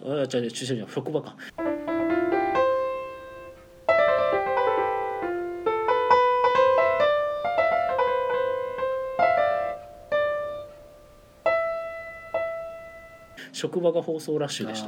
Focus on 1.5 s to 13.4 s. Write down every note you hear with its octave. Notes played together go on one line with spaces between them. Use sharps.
E4
D4
E4
E4
F4
G4
C5
E5
D5
C5
D5
G4
C5
B4
A4
G4
F4
A4
B4
B4
B4
C5
E5
D5
F5
E5
F5
C5
B4
C5
B4
C5
C5
F5
E5
D5
D5
E5
E5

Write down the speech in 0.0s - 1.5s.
あ違う違う駐車場じゃない職場か。